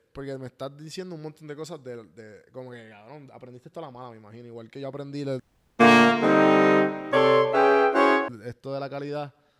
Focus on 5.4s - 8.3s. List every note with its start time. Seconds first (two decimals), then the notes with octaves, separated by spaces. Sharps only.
5.80 A#2 D3 A3 A#3
6.22 D3 G3 C4 D#4
7.13 C3 A4 C#5 D5 C6
7.53 C#4 G#4 B4 E5 G5
7.94 C#4 E4 F#4 G#4 C5 C#5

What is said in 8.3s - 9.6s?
esto de la calidad